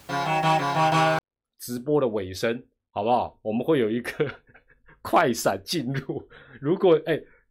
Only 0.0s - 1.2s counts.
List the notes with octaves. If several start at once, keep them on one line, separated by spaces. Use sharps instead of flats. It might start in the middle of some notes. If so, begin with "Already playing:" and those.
C#3 F3
D#3 F#3
D#3 F#3
C#3 F3
C3 D#3
C3 D#3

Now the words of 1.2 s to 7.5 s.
直播的尾声。好不好？我们会有一个快闪进入。如果哎，